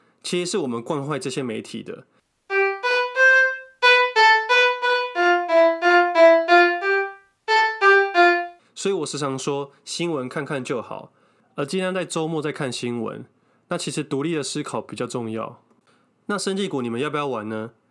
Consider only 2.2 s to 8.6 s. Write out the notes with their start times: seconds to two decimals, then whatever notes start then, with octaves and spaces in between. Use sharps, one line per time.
2.50 G4
2.83 B4
3.16 C5
3.83 B4
4.16 A4
4.49 B4
4.82 B4
5.15 F4
5.49 E4
5.82 F4
6.15 E4
6.48 F4
6.82 G4
7.48 A4
7.81 G4
8.15 F4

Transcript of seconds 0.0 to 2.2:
其实是我们惯坏这些媒体的，